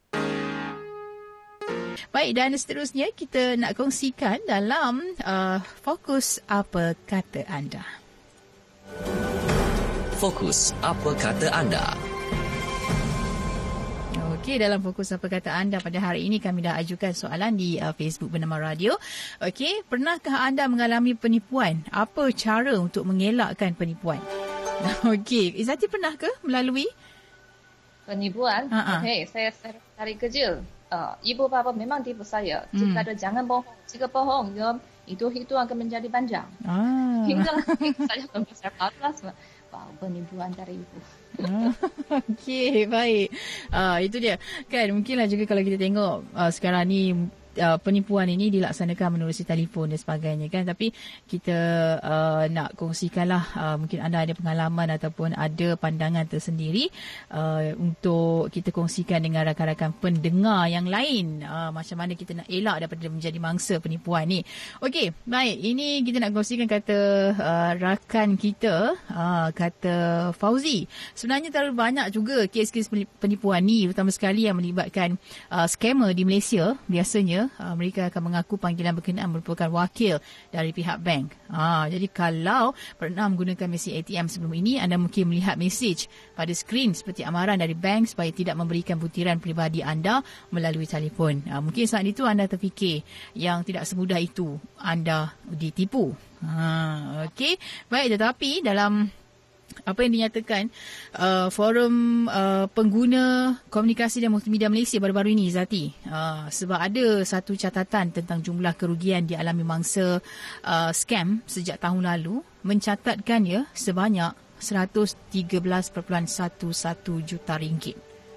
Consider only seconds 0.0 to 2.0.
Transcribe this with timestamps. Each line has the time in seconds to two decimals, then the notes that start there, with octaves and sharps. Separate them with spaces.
0.13 D#2 D#3 G#3 C#4 G#4
1.61 G#4
1.68 F#2 F3 A#3 A#4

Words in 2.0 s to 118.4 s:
Baik dan seterusnya kita nak kongsikan dalam uh, fokus apa kata anda? Fokus apa kata anda? Okey, dalam fokus apa kata anda pada hari ini kami dah ajukan soalan di uh, Facebook bernama Radio. Okey, pernahkah anda mengalami penipuan? Apa cara untuk mengelakkan penipuan? Okey, Izati pernah ke melalui penipuan? Ha-ha. Okey, saya, dari kecil. Uh, ibu bapa memang tipu saya. Jika ada jangan bohong. Jika bohong, ya, itu itu akan menjadi panjang. Ah. Hingga saya membesar kelas. Wow, penipuan dari ibu. Ah, Okey, baik. Uh, itu dia. Kan mungkinlah juga kalau kita tengok uh, sekarang ni uh, penipuan ini dilaksanakan menerusi telefon dan sebagainya kan tapi kita uh, nak kongsikanlah uh, mungkin anda ada pengalaman ataupun ada pandangan tersendiri uh, untuk kita kongsikan dengan rakan-rakan pendengar yang lain uh, macam mana kita nak elak daripada menjadi mangsa penipuan ni. Okey, baik. Ini kita nak kongsikan kata uh, rakan kita uh, kata Fauzi. Sebenarnya terlalu banyak juga kes-kes penipuan ni terutama sekali yang melibatkan uh, scammer di Malaysia biasanya uh, mereka akan mengaku panggilan berkenaan merupakan wakil dari pihak bank. Ha, jadi kalau pernah menggunakan mesin ATM sebelum ini anda mungkin melihat mesej pada skrin seperti amaran dari bank supaya tidak memberikan butiran peribadi anda melalui telefon. Ha, mungkin saat itu anda terfikir yang tidak semudah itu anda ditipu. Ha, okey. Baik tetapi dalam apa yang dinyatakan uh, forum uh, pengguna komunikasi dan multimedia Malaysia baru-baru ini Zati. Uh, sebab ada satu catatan tentang jumlah kerugian dialami mangsa uh, scam sejak tahun lalu mencatatkan ya sebanyak 113.11 juta ringgit